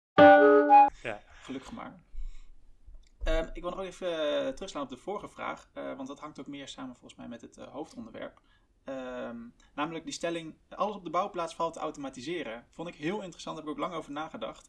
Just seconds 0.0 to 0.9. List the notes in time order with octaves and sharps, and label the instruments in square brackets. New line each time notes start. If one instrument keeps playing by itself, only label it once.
[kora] D4 [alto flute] G5
[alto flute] G#4
G#5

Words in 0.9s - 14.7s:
ja. Gelukkig maar. Um, ik wil nog even uh, terugslaan op de vorige vraag, uh, want dat hangt ook meer samen volgens mij met het uh, hoofdonderwerp. Um, namelijk die stelling, alles op de bouwplaats valt te automatiseren. Vond ik heel interessant, daar heb ik ook lang over nagedacht.